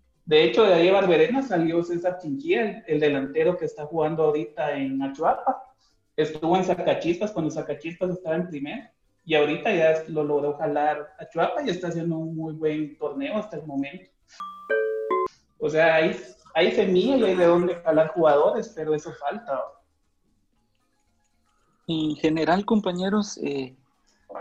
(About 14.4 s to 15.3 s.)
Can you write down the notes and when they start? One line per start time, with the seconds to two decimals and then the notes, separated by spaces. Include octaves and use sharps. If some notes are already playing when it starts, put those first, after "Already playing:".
Already playing: D6
14.70 A4 C#5
15.11 F#4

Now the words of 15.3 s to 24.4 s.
O sea, hay, hay semilla y hay de dónde jalar jugadores, pero eso falta. En general, compañeros, eh,